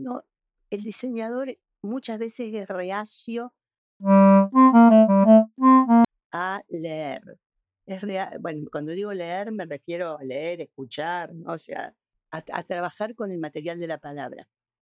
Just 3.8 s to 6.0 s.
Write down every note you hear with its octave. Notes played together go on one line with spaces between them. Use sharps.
G3
C4
A#3
A3
G3
A3
C4
A#3